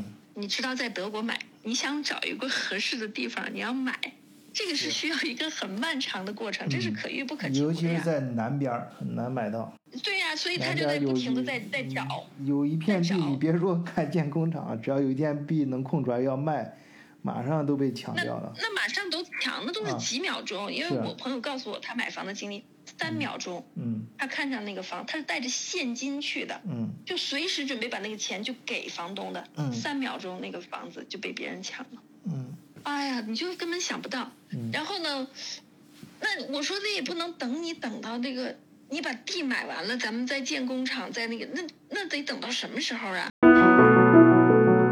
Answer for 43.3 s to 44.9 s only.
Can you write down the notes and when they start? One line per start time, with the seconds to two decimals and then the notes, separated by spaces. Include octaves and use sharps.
43.43 B3 E4
43.61 F#3
43.78 B2 A3
43.96 F#3
44.14 E4
44.31 F#3
44.50 A3
44.67 F#3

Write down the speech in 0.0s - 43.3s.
你知道，在德国买，你想找一个合适的地方，你要买，这个是需要一个很漫长的过程，这是可遇不可求。尤其是在南边儿很难买到。对呀、所以他就在不停的在在找。有一片地，你别说看建工厂，只要有一片地能空出来要卖，马上都被抢掉了。那马上都抢，那都是啊几秒钟。因为我朋友告诉我，他买房的经历三秒钟，嗯他看上那个房，他是带着现金去的，嗯就随时准备把那个钱就给房东的。嗯三秒钟那个房子就被别人抢了。嗯哎呀，你就根本想不到。嗯然后呢，那我说那也不能等你等到这个，你把地买完了，咱们再建工厂，在那个那那得等到什么时候啊？